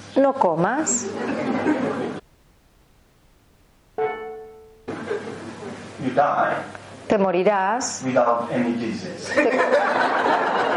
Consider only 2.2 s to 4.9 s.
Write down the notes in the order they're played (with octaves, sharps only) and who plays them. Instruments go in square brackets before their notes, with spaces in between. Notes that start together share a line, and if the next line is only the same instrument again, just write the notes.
[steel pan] A4 F#5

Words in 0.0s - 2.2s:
no comas.